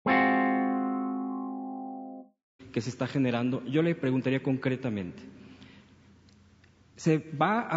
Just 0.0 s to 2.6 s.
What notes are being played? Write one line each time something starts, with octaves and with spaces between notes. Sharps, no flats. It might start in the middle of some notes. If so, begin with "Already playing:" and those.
G#3 C4 F4 F#4